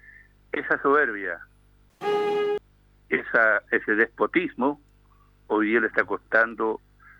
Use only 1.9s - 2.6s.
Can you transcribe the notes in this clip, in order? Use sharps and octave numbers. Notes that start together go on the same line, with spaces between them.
G#4